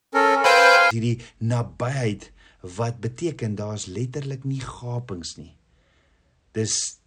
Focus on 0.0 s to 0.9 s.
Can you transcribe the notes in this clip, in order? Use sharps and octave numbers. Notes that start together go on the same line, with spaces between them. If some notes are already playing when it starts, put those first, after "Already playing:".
C#4 A4 A#4
B4 C5 F5 G5 G#5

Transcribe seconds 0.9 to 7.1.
hierdie nabyheid wat beteken daar's letterlik nie gapings nie. Dis